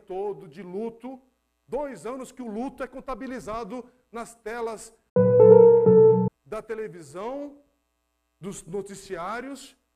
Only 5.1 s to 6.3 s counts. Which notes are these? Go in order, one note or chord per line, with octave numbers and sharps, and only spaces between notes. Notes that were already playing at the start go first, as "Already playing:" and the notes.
A#2 F#3 B4
A4
A#4
B2 F#3 A4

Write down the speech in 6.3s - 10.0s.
da televisão, dos noticiários,